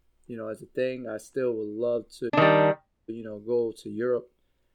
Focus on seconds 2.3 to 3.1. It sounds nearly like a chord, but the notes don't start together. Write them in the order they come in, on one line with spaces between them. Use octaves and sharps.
D4 D#3 G3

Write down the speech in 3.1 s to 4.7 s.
You know, go to Europe.